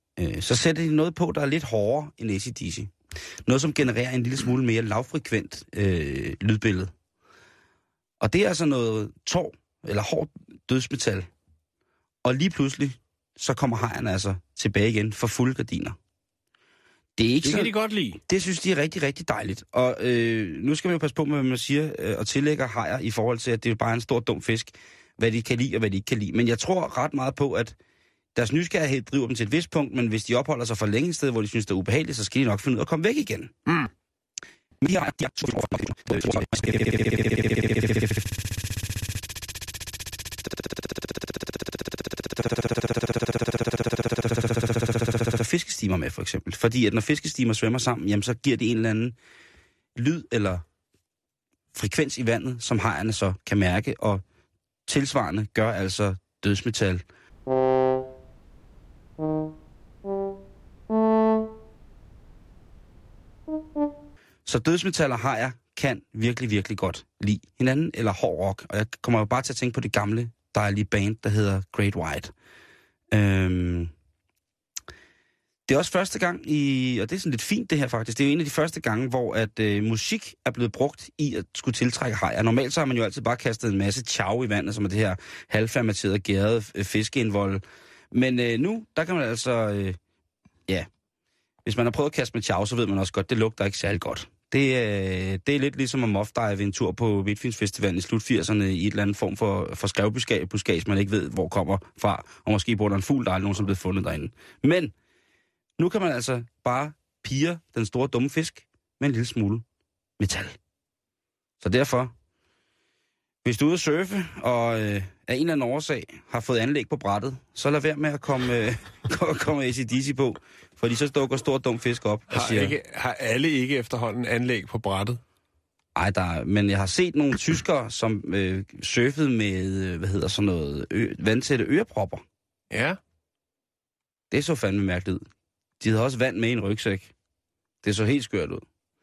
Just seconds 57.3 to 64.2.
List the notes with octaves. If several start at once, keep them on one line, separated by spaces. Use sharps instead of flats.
C3
D#3
G3
A3
D#4
D4